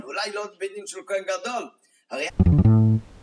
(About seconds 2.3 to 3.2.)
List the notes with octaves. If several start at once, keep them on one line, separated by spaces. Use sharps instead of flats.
F#2
F2
D3
F#2
A2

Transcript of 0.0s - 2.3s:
אולי לא בדין של כהן גדול, הרי